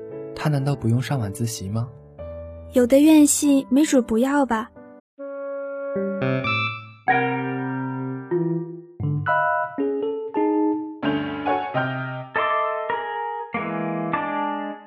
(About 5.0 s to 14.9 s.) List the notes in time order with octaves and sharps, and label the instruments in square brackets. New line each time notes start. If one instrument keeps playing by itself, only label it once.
[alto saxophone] C#4
[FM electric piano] G3
[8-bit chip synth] C3
[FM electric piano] A2 [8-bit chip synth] D6 E6
[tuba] C3 [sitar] G3 A#4 [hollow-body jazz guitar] F#5 [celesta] G#6 A#6 D7
[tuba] E3 [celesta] F4
[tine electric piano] G#2 D3
D#5 F5 B5 E6 F#6
C#4 G#4
A4
D#4 G#4 A5
[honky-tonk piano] D2 G2 A3 C#4 G6 F7
F#4 A4 C#5 F#5 G#5
C3 D#5 G5 F6 G6
[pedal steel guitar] A4 D#5 E5 C6 D6
G#4 A#4
E3 G#3 A#3
G#3 D4 D#5 A5 D6